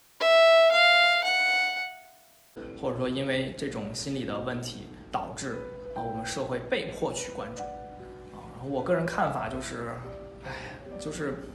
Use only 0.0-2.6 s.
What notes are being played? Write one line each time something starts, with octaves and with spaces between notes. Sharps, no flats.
E5
F5
F#5